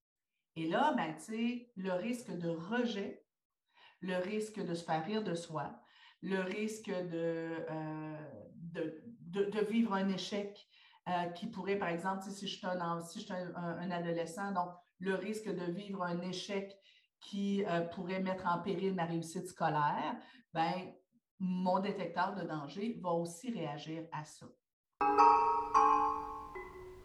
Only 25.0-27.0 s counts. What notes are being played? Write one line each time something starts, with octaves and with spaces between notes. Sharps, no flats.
D4 G#4 A#4 B5
A4 A#4 G#5 A#5 C#6
D4 A4 A5 C6 C#6
F#4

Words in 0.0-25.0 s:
Et là, ben, le risque de rejet, le risque de se faire rire de soi, le risque de, euh, de, vivre un échec euh, qui pourrait, par exemple, si je suis, un, si je suis un, adolescent, donc le risque de vivre un échec qui euh, pourrait mettre en péril ma réussite scolaire, ben, mon détecteur de danger va aussi réagir à ça.